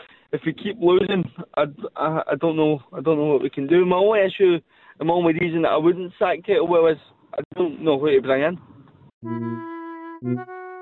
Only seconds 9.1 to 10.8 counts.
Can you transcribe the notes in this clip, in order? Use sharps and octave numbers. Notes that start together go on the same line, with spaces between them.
A#2 E4
E4
B2 F4
F#4
F#4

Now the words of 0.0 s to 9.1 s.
if we keep losing, I, I, I don't know. I don't know what we can do. My only issue, my only reason that I wouldn't sack Kettlewell is I don't know who to bring in.